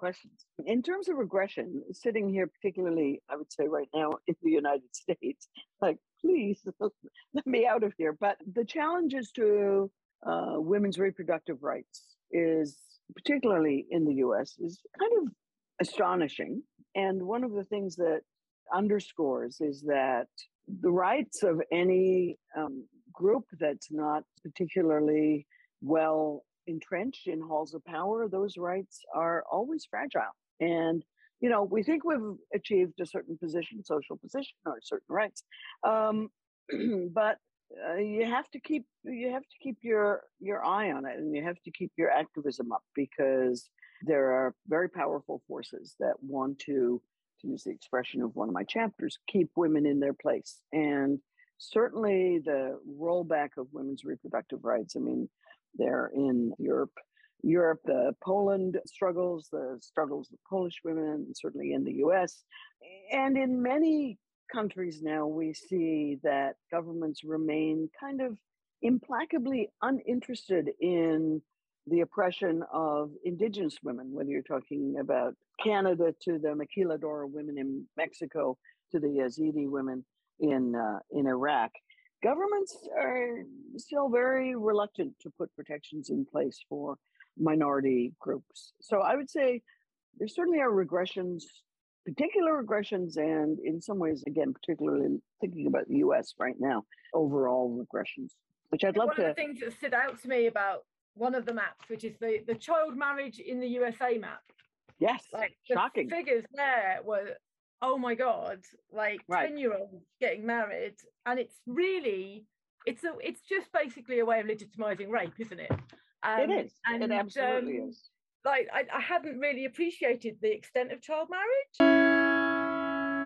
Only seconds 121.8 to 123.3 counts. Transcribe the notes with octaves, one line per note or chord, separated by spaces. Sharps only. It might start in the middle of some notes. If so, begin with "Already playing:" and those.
Already playing: C#4 E4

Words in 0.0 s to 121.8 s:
questions. In terms of regression, sitting here, particularly, I would say right now in the United States, like, please let me out of here. But the challenges to uh, women's reproductive rights is, particularly in the US, is kind of astonishing. And one of the things that underscores is that the rights of any um, group that's not particularly well entrenched in halls of power, those rights are always fragile. And you know, we think we've achieved a certain position, social position, or certain rights, um, but uh, you have to keep you have to keep your your eye on it, and you have to keep your activism up because there are very powerful forces that want to, to use the expression of one of my chapters, keep women in their place. And certainly the rollback of women's reproductive rights. I mean, they're in Europe. Europe, the Poland struggles, the struggles of Polish women, certainly in the US. And in many countries now, we see that governments remain kind of implacably uninterested in the oppression of indigenous women, whether you're talking about Canada to the Maquiladora women in Mexico to the Yazidi women in uh, in Iraq. Governments are still very reluctant to put protections in place for minority groups. So I would say there certainly are regressions, particular regressions, and in some ways, again, particularly thinking about the US right now, overall regressions, which I'd love one to. One of the things that stood out to me about one of the maps, which is the, the child marriage in the USA map. Yes, Like the shocking. figures there were, oh my god, like Right. ten year olds getting married, and it's really, it's a, it's just basically a way of legitimizing rape, isn't it? Um, it is. it absolutely um, is. Like I, I hadn't really appreciated the extent of child marriage